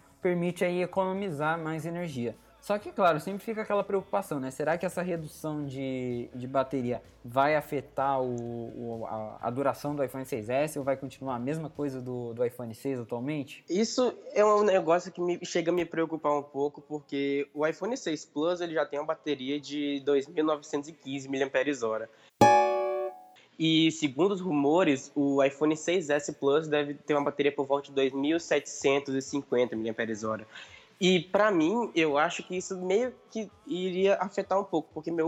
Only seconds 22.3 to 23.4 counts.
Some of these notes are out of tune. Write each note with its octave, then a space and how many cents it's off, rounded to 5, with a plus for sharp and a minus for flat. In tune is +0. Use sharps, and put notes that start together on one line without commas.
F#4 +0 D5 -10 G#5 +0